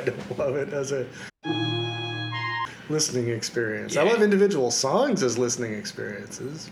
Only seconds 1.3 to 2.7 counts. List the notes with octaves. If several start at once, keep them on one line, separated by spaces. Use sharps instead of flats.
A#2 D#3 G#5
A#5 C6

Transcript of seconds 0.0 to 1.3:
I don't love it as a